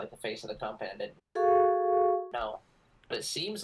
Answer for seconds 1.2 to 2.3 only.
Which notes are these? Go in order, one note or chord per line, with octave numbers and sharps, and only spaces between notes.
F#4 G#4 A4 F5 C#6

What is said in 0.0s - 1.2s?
like the face of the company, I didn't